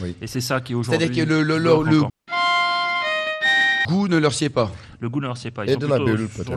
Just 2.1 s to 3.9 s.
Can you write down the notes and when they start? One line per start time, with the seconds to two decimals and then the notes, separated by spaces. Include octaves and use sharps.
2.31 F5 C6
3.04 D#5
3.43 G5 A#6